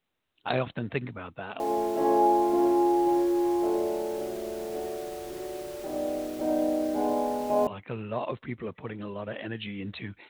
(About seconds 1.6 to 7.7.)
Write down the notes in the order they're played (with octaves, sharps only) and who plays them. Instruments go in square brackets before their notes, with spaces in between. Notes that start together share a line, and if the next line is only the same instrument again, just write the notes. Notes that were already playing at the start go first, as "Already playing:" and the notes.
Already playing: [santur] A3 C#4 F4
A3 C#4 F4
C#4 F4 A#4
C#4 F4 A#4
F#3 A3 D4
F#3 A3 D4
D4 F#4 A#4
D4 F#4 A#4
G3 B3 D#4
G3 B3 D#4
G#3 B3 D4
G#3 B3 D4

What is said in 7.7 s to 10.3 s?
Like a lot of people are putting a lot of energy into